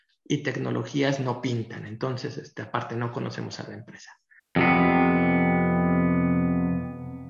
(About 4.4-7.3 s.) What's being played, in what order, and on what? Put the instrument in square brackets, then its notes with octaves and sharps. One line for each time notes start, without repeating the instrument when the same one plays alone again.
[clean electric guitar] F2 C3 B3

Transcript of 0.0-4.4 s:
y tecnologías no pintan. Entonces, este, aparte, no conocemos a la empresa.